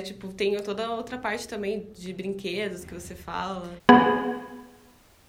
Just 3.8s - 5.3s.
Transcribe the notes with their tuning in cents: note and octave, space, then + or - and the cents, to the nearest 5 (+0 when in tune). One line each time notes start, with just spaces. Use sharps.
B3 +0 G#4 +0 F#5 +0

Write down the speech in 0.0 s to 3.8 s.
Tipo, tem toda a outra parte também de brinquedos que você fala.